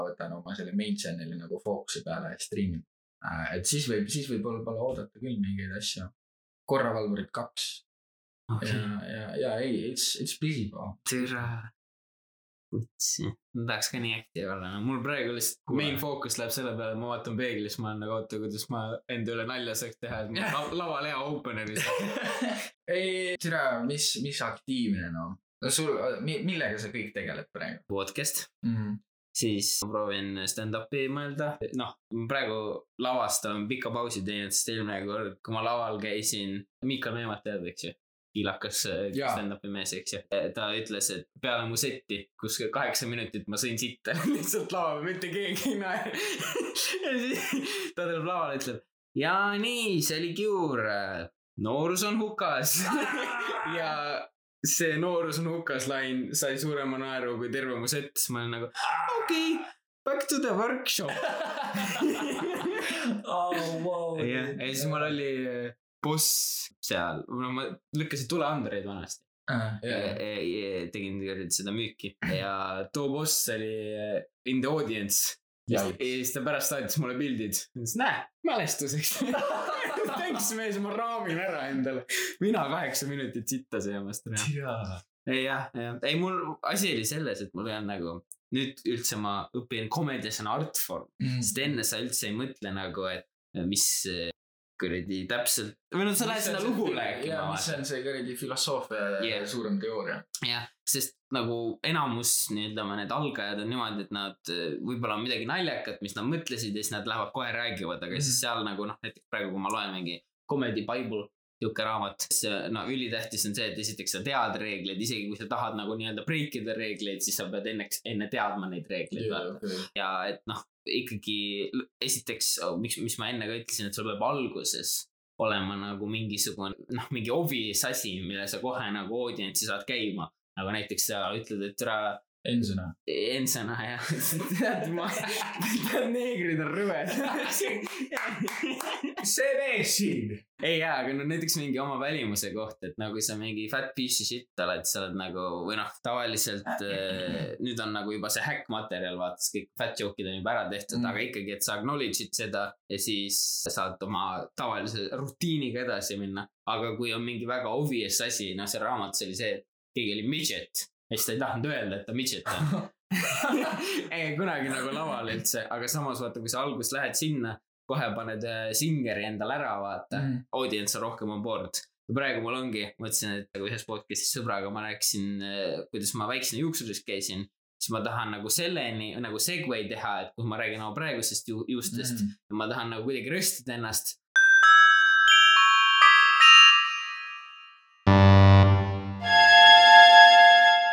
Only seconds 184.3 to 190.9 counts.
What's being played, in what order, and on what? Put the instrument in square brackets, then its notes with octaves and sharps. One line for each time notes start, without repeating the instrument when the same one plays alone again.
[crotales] G6
E6 G#6
D7 F7 G7
C#6
D6 D#6 G#6 B6 D7
E6 A#6 D#7 F7
[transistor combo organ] G2
[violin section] F5 A5 G#6